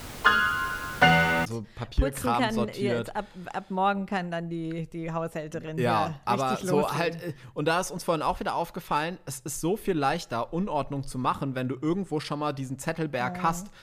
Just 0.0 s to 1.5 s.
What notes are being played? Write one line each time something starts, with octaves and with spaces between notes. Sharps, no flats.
C6 D#6 F6 F#6 G#6
E2 F#5 F#6 C7 F7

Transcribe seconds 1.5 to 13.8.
so Papierkram kann sortiert. Jetzt ab, ab morgen kann dann die, die Haushälterin Ja, aber richtig so loslegen. halt, äh, und da ist uns vorhin auch wieder aufgefallen, es ist so viel leichter, Unordnung zu machen, wenn du irgendwo schon mal diesen Zettelberg hast.